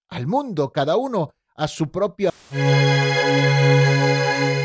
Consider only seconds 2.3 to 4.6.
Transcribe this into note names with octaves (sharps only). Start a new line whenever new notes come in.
C#3 B4 G#5 G#6 C7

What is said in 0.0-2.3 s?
al mundo, cada uno a su propio